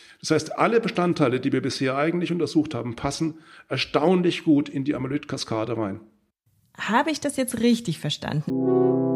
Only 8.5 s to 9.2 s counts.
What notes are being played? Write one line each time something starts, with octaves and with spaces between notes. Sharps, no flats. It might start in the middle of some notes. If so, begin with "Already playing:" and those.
Already playing: C3 E3
F#4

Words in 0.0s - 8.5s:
Das heißt, alle Bestandteile, die wir bisher eigentlich untersucht haben, passen erstaunlich gut in die Amyloid-Kaskade rein. Habe ich das jetzt richtig verstanden?